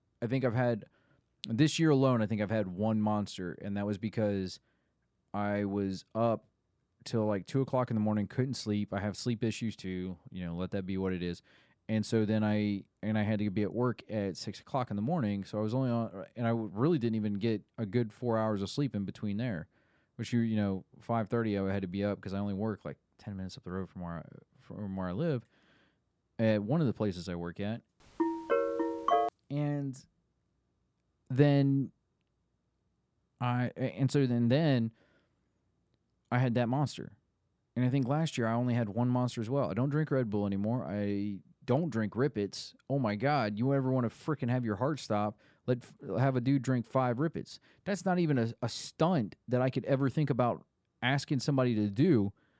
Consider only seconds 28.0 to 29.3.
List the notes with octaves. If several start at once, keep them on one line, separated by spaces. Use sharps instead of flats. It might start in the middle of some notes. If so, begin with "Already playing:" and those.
E4
G4 A#4 C#5
E4
A4 D5 F5 C#6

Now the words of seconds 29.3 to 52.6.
and then I and so then then I had that monster and I think last year I only had one monster as well. I don't drink Red Bull anymore. I don't drink Rip Its. Oh my God, you ever want to freaking have your heart stop? Let have a dude drink five Rip Its. That's not even a, a stunt that I could ever think about asking somebody to do